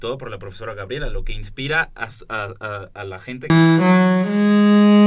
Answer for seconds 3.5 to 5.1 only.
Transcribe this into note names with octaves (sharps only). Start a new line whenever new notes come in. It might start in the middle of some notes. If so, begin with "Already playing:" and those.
Already playing: E3
F#3
G#3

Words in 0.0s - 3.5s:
todo por la profesora Gabriela, lo que inspira a, a- a- la gente